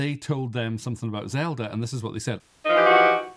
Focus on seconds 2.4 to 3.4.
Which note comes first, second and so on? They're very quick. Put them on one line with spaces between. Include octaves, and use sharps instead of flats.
D#4 F3 E3 G4 F#4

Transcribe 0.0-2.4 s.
they told them something about Zelda, and this is what they said.